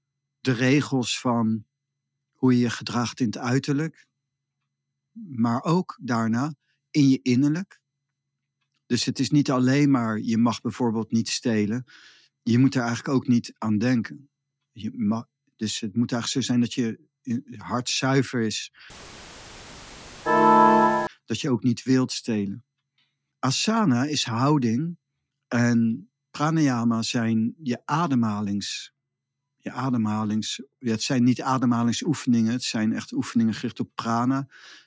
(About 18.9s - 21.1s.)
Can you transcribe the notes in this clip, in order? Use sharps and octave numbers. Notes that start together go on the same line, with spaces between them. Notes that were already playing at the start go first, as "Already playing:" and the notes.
D#3 A3 F4 A4 G#5 B5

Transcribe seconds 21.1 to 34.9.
dat je ook niet wilt stelen. Asana is houding en pranayama zijn je ademhalings. Je ademhalings. Het zijn niet ademhalingsoefeningen, het zijn echt oefeningen gericht op prana.